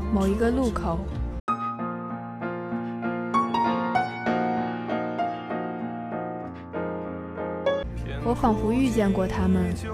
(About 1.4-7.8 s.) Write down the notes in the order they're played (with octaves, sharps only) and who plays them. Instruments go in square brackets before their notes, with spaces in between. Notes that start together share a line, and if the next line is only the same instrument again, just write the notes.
[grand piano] A#2 [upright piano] D#6
[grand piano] F3 A#3 F4
A#2
F3 A#3 F4
A#2
F3 A#3 F4
[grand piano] A#2 [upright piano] C#6
[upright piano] A#5
[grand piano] F3 A#3 F4
[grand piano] A#2 [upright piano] F#5
[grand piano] F3 A#3 D#4 F#4
A#2
F3 A#3 D#4 F#4
[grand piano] A#2 [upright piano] F5
[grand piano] F3 A#3 D#4 F#4
A#2
F3 A#3 D#4 F#4
F2
F3 G#3 D#4 A#4
F2
F3 G#3 D#4 A#4
[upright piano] C#5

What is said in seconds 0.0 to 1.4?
某一个路口，